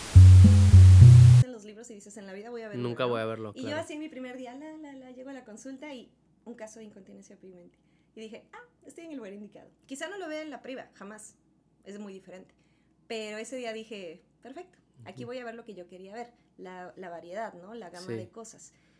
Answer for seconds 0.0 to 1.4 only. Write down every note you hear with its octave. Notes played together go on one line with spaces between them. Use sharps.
F#2
G#3
F#2
B2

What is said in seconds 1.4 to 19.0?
en los libros y dices, en la vida voy a verlo. Nunca voy a verlo. Y yo así en mi primer día, la, la, la, llego a la consulta y un caso de incontinencia pigmenti. Y dije, ah, estoy en el lugar indicado. Quizá no lo vea en la priva, jamás. Es muy diferente. Pero ese día dije, perfecto, aquí voy a ver lo que yo quería ver, la, la variedad, ¿no? La gama de cosas.